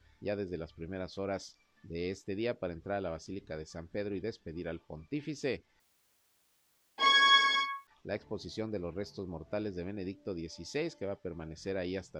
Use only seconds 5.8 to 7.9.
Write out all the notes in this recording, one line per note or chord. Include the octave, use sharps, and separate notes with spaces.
C#6 G#6